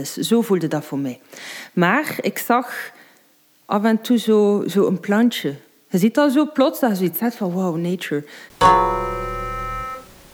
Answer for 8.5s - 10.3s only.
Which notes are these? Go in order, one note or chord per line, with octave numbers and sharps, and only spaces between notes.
D#1 F#3 C4 F4 G#4 B4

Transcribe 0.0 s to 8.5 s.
is. Zo voelde dat voor mij. Maar ik zag af en toe zo, zo een plantje. Je ziet dat zo plots dat je zoiets hebt van wow, nature.